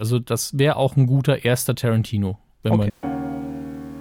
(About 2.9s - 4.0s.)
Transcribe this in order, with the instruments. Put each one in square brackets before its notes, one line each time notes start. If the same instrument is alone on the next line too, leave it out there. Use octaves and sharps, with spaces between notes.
[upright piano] D#2 C#3 A#3 C#4 F#5